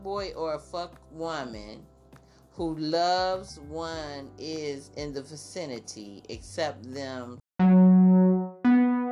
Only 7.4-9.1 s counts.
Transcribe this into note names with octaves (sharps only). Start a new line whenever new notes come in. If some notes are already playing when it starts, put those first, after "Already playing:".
F#3
B3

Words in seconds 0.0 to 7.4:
boy or a fuck woman who loves one is in the vicinity, accept them